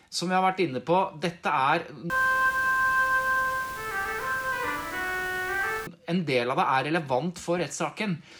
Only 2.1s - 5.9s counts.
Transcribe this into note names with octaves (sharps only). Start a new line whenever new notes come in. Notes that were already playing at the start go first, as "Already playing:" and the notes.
Already playing: C5
C5
C5
C5
A4
G4
A4
C5
C5
B4
D4
E4
F#4
G4
A4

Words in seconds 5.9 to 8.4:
en del av det er relevant for rettssaken.